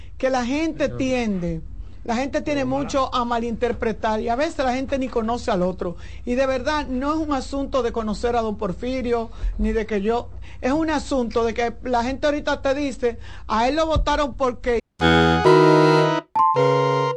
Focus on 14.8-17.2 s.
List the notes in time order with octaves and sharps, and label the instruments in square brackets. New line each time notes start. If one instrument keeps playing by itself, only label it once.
[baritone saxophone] E2 [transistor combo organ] G#4 F#5
[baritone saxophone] D#3 [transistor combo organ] D#4 E4 B4 [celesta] F#4
[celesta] A5 C6
[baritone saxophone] C#3 [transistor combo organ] A#4 C6 [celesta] B4